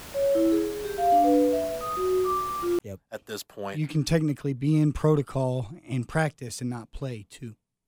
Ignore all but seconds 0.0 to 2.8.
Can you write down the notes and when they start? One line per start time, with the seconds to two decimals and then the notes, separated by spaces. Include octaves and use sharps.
0.14 C#5
0.35 E4
0.52 G#4
0.85 G4
0.98 F5
1.12 D4
1.24 B4
1.52 E5
1.81 D#6
1.97 F#4
2.25 D6
2.62 F4